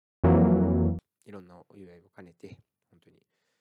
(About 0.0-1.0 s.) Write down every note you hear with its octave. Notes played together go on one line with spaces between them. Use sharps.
F2 E3 F#3 A#3